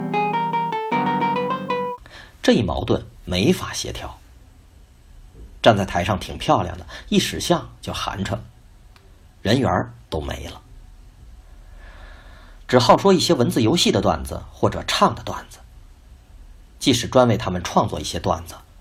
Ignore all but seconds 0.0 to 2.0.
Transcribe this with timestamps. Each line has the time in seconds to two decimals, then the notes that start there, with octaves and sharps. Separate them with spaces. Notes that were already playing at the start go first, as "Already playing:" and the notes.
Already playing: E2 B2 G3 C4
0.14 G#4
0.33 A#4
0.53 A#4
0.72 A4
0.92 G2 D3 F#3 B3 A#4
1.06 A#4
1.21 A#4
1.36 B4
1.50 C5
1.70 B4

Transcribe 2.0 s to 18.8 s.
这一矛盾没法协调。站在台上挺漂亮的，一使相就寒碜。”人缘都没了，只好说一些文字游戏的段子或者唱的段子。即使专为他们创作一些段子，